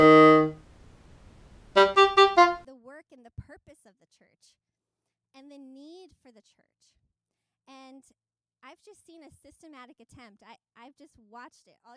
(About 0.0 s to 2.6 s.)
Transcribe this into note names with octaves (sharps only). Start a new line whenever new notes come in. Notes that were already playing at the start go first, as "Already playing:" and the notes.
Already playing: D#3
G3
G4
G4
F4